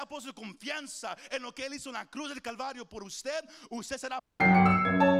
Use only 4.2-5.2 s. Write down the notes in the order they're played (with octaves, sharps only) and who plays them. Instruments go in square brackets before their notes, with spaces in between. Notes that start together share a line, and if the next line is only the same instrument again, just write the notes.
[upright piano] C2 G5 C7 [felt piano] F#3
[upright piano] G1 C#7
[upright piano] E6 [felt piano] C#7
[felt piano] F#2 [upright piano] G#6
[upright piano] C#5 A5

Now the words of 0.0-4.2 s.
ha puesto confianza en lo que Él hizo en la cruz del Calvario por usted, usted será